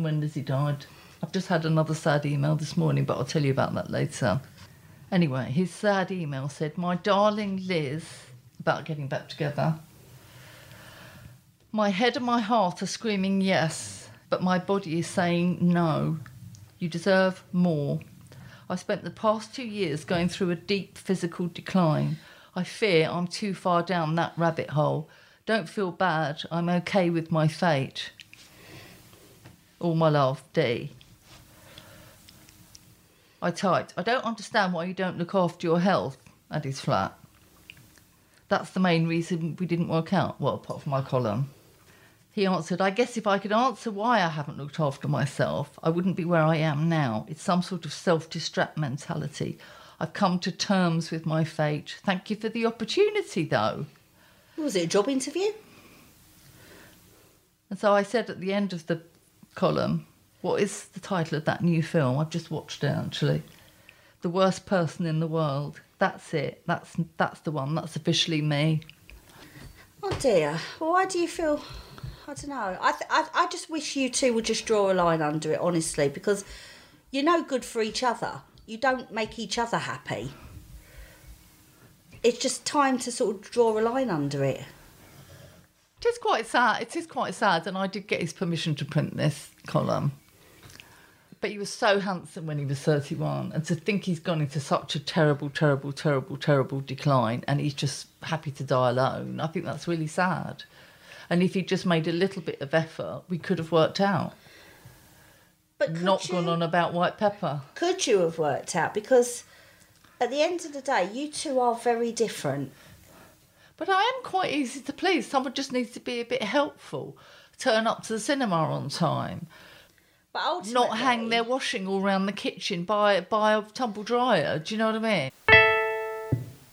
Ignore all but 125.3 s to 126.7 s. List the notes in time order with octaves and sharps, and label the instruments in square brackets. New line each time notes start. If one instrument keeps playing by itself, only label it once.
[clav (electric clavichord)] A4 E5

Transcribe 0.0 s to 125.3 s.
when Lizzie died. I've just had another sad email this morning, but I'll tell you about that later. Anyway, his sad email said, My darling Liz, about getting back together. My head and my heart are screaming yes, but my body is saying no. You deserve more. I spent the past two years going through a deep physical decline. I fear I'm too far down that rabbit hole. Don't feel bad. I'm okay with my fate. All my love, D. I typed, I don't understand why you don't look after your health at his flat. That's the main reason we didn't work out. Well, apart from my column. He answered, I guess if I could answer why I haven't looked after myself, I wouldn't be where I am now. It's some sort of self distract mentality. I've come to terms with my fate. Thank you for the opportunity, though. Was it a job interview? And so I said at the end of the column, What is the title of that new film? I've just watched it actually. The Worst Person in the World. That's it. That's that's the one. That's officially me. Oh dear. Well, why do you feel? I don't know. I, th- I I just wish you two would just draw a line under it, honestly, because you're no good for each other. You don't make each other happy. It's just time to sort of draw a line under it. It is quite sad. It is quite sad, and I did get his permission to print this column. But he was so handsome when he was 31, and to think he's gone into such a terrible, terrible, terrible, terrible decline, and he's just happy to die alone, I think that's really sad. And if he'd just made a little bit of effort, we could have worked out. But Not you, gone on about white pepper. could you have worked out? Because at the end of the day, you two are very different. But I am quite easy to please. Someone just needs to be a bit helpful. Turn up to the cinema on time. But Not hang their washing all around the kitchen by by a tumble dryer. Do you know what I